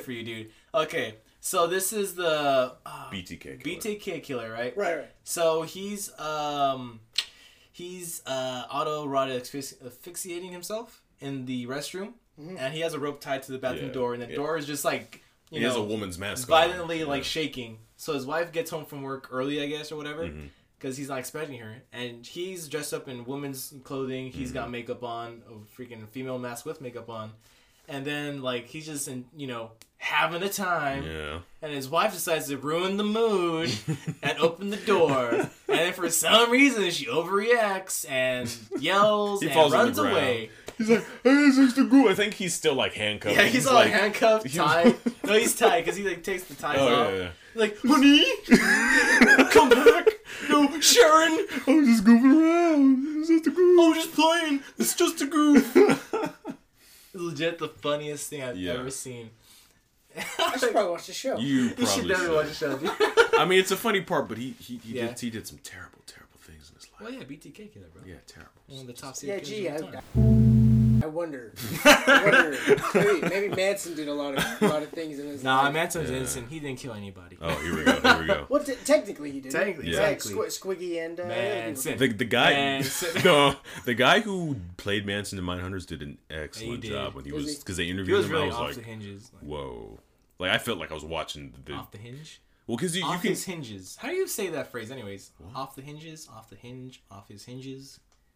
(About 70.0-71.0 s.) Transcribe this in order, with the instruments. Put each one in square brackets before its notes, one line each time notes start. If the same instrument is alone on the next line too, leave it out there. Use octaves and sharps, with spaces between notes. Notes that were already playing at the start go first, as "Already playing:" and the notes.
[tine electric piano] C#2 B2 A3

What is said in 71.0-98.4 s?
I wonder. I wonder. Maybe, maybe Manson did a lot of a lot of things in his Nah, life. Manson's Yeah. innocent. He didn't kill anybody. Oh, here we go. Here we go. Well, t- technically he did. Technically, Yeah. exactly. Squ- Squiggy and uh, Manson. The, the guy, Manson. no, the guy who played Manson in Mindhunters did an excellent did. job when he Was was he? because they He interviewed was him. really I was off like, the hinges. Like, whoa, like I felt like I was watching the off the hinge? Well because you, you off can his hinges. How do you say that phrase, anyways? Off the hinges, off the hinge, off his hinges.